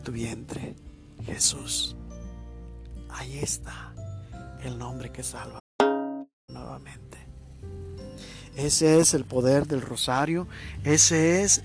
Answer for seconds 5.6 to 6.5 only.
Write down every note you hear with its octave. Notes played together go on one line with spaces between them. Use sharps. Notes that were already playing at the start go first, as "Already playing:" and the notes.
C#3 D#4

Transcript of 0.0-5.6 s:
tu vientre, Jesús. Ahí está el nombre que salva